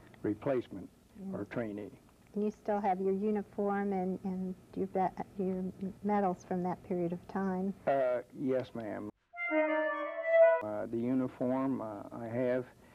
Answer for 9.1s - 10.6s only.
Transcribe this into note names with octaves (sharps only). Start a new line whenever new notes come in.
F5
D#4
D5
C#6
E5
E5
B4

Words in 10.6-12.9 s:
Uh, the uniform uh, I have